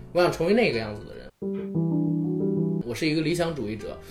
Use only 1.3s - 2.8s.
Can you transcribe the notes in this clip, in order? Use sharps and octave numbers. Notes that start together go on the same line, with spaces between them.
G3
G3
E3
D4
E3
F#4
G3
E3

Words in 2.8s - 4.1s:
我是一个理想主义者，